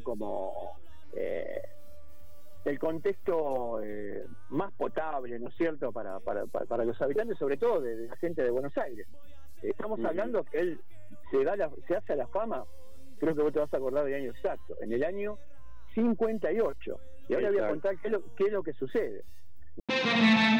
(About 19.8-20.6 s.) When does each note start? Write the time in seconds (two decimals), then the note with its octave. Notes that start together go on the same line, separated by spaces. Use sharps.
19.90 C4
20.05 A#3
20.15 A#3
20.21 A3
20.36 A3